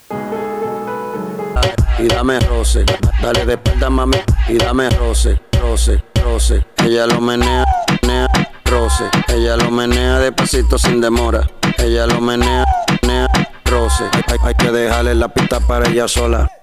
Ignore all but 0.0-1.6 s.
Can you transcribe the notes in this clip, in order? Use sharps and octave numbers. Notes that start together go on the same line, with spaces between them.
B1 B2 G#3 G#4
A4
G#4
B1 B2 G#3 A4
B4
F#1 F#2 D#3 G#3 A4
G#4